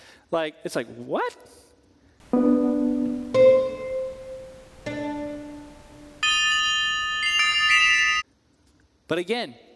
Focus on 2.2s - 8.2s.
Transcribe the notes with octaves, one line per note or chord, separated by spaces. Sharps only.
B3 D4
C5
D4
D#6 A6 D#7 G7
F#7
C7 F7
D#6 A6 D7
B6 C7 D7 E7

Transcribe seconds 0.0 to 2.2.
like, it's like, what?